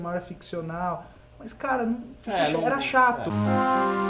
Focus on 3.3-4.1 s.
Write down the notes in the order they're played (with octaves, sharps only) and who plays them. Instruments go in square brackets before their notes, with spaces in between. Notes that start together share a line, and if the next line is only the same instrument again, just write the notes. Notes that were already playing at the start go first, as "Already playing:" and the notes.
Already playing: [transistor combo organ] G#2
[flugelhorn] C4 [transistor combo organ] F4
[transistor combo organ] G3